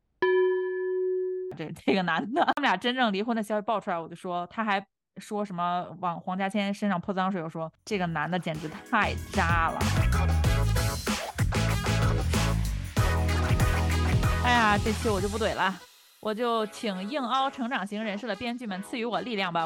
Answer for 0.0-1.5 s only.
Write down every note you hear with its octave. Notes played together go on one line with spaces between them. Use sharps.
F#4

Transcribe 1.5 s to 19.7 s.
这 这个男的，他们俩真正离婚的消息爆出来，我就说他还说什么往黄家千身上泼脏水，我说这个男的简直太渣了。呀，这期我就不怼了，我就请硬凹成长型人士的编剧们赐予我力量吧。